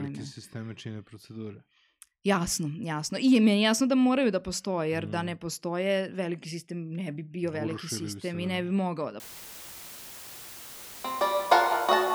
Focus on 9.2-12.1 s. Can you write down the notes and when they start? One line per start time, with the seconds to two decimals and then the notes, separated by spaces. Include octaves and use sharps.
11.04 C4
11.21 G3 D5
11.51 F4 A#4 F5 F#5 A5
11.72 E3
11.89 F#4 D#5 E5 A5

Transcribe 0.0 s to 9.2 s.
Velike sisteme čine procedure. Jasno, jasno. I je meni jasno da moraju da postoje, jer mm. da ne postoje, veliki sistem ne bi bio veliki sistem i ne bi mogao da